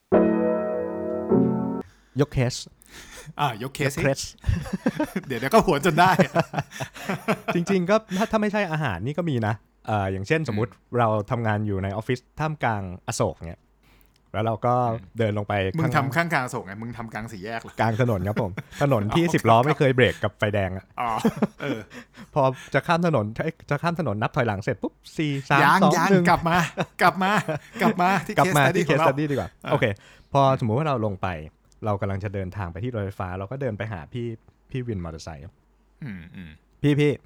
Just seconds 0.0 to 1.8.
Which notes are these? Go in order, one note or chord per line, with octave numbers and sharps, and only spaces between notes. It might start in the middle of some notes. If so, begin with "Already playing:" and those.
F#3 A3 E4 B4 D#5
C3 F#3 A3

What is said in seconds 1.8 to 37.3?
ยกเคสอ่ายกเคสสิเคสเดี๋ยวเดี๋ยวก็ผวนจนได้จริง ๆ ก็ถ้าถ้าไม่ใช่อาหารนี่ก็มีนะเอ่ออย่างเช่นสมมุติเราทำงานอยู่ในออฟฟิศท่ามกลางอโศกเนี่ยแล้วเราก็เดินลงไปมึงข้างทำข้างกลางส่งไงมึงทำกลางสี่แยกเหรอกลางถนนครับผมถนนที่สิบล้อไม่เคยเบรกกับไฟแดงอะอ๋อเออพอจะข้ามถนนเอ้ยจะข้ามถนนนับถอยหลังเสร็จปุ๊บสี่สามยังสองยังหนึ่งกลับมากลับมากลับมาที่กลับเคสมาตัดดี้ที่ขเคองสเราตัดดี้ดีกว่าโอเคพอสมมุติว่าเราลงไปเรากำลังจะเดินทางไปที่รถไฟฟ้า เราก็เดินไปหาพี่พี่วินมอเตอร์ไซค์อืมอืมพี่พี่